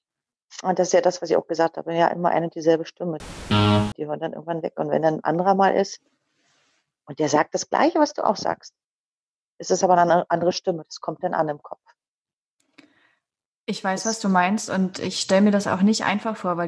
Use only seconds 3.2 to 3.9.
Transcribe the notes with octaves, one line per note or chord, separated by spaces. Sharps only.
G#2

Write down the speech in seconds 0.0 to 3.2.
Und das ist ja das, was ich auch gesagt habe. Ja, immer eine und dieselbe Stimme.